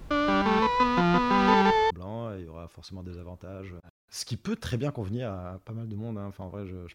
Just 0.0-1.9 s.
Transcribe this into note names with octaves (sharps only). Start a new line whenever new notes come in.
D4
G3
A3
B4
B3
F3
B3
G3
A4
A4